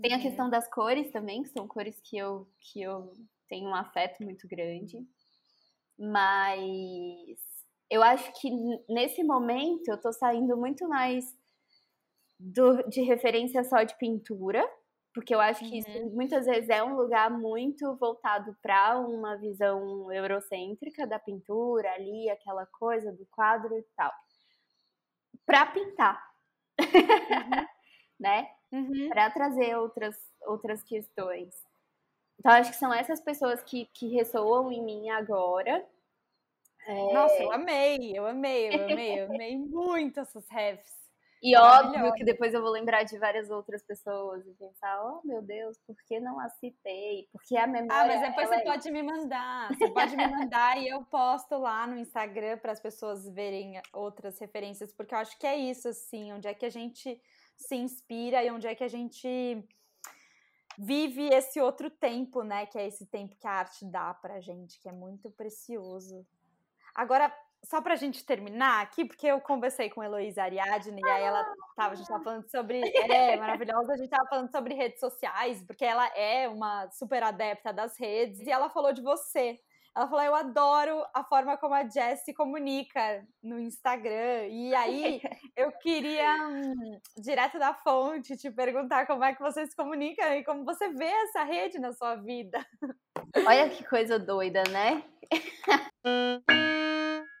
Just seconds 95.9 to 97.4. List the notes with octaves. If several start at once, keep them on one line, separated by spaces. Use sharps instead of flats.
B3
D#4 G#6 C#7 F7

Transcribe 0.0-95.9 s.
Tem a uhum. questão das cores também, que são cores que eu, que eu tenho um afeto muito grande. Mas eu acho que nesse momento eu tô saindo muito mais do, de referência só de pintura, porque eu acho que isso uhum. muitas vezes é um lugar muito voltado para uma visão eurocêntrica da pintura ali, aquela coisa do quadro e tal. Para pintar. Uhum. né? Uhum. Para trazer outras, outras questões. Então, acho que são essas pessoas que, que ressoam em mim agora. É... Nossa, eu amei, eu amei, eu amei, eu amei muito essas refs. E óbvio que depois eu vou lembrar de várias outras pessoas e pensar, oh meu Deus, por que não a citei? Porque a memória. Ah, mas depois você é... pode me mandar. Você pode me mandar e eu posto lá no Instagram para as pessoas verem outras referências, porque eu acho que é isso, assim, onde é que a gente se inspira e onde é que a gente vive esse outro tempo, né? Que é esse tempo que a arte dá pra gente, que é muito precioso. Agora, só pra gente terminar aqui, porque eu conversei com Heloísa Ariadne, e aí ela tava, a gente tava falando sobre. É, maravilhosa, a gente tava falando sobre redes sociais, porque ela é uma super adepta das redes, e ela falou de você. Ela falou: Eu adoro a forma como a Jess se comunica no Instagram. E aí eu queria, hum, direto da fonte, te perguntar como é que você se comunica e como você vê essa rede na sua vida. Olha que coisa doida, né?